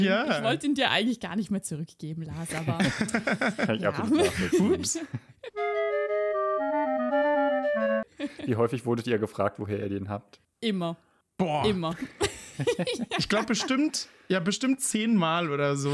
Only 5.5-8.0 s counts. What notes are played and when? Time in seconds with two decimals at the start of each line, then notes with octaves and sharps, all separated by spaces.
5.56 G#4 F5
5.74 E5
5.91 D5
6.08 G#4 D#5
6.34 G4
6.59 C#4
6.72 D4
6.86 C4
6.98 B3
7.10 C#4 D5
7.23 D4
7.36 C#4
7.50 C4
7.62 D5
7.75 A3
7.79 C#5
7.88 A3